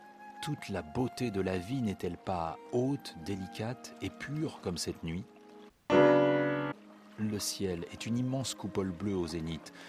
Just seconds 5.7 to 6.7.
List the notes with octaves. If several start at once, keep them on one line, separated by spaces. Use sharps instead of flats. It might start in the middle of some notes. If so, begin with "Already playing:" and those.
C#3 F#3 B3 D4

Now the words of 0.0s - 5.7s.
Toute la beauté de la vie n'est-elle pas haute, délicate et pure comme cette nuit?